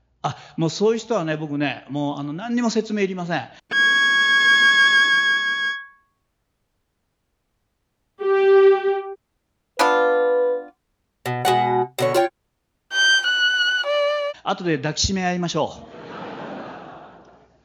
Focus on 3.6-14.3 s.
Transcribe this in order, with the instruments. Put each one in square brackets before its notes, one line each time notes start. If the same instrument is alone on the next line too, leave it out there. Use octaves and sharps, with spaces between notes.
[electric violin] C#6 G#6
[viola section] G4
[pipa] B3 D4 F4 [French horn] B4
[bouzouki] B2
B2 G#3 F#5
B2 D3 C#5
F4 C#5 G5
[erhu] G6
F#6
D5